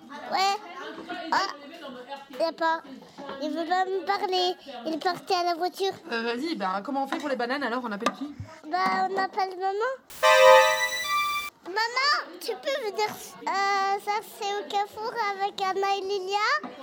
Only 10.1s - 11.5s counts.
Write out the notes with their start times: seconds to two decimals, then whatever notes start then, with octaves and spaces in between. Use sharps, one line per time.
10.22 C5 D#5 A5 B5 D6 A#6
10.59 B6
11.04 D6